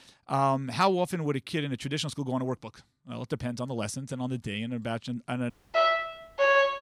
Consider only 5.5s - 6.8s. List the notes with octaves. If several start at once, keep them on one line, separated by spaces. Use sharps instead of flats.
E5
C#5